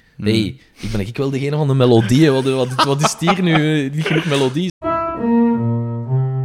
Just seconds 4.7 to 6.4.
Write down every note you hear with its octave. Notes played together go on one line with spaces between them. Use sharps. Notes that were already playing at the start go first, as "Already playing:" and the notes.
E4
A#3
A#2
C3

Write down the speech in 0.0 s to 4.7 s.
Nee, ik ben ik wel degene van de melodieën. Wat, wat, wat is hier nu? eh, Niet genoeg melodie.